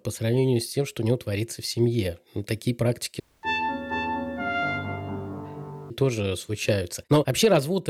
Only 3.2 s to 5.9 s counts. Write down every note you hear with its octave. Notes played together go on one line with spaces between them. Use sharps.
E2 A5
C#4
E2 A5
C#4
G2 F5
G1
G2
G2
D3
D3